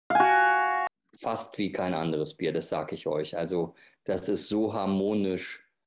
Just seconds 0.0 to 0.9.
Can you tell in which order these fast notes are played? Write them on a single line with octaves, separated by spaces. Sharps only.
F5 G#5 F#4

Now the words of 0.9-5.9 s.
fast wie kein anderes Bier, das sage ich euch. Also das ist so harmonisch,